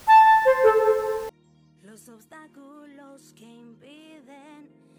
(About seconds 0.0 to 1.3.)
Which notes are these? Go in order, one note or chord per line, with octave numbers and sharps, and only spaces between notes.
A5
C5
A4